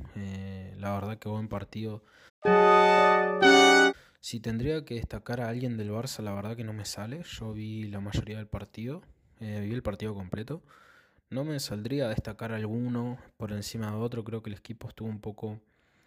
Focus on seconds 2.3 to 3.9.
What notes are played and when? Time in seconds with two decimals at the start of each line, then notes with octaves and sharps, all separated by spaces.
2.45 F#3 G#4 D#5 F#5 A5
2.98 D5
3.42 C#4 D#4 G4 F#5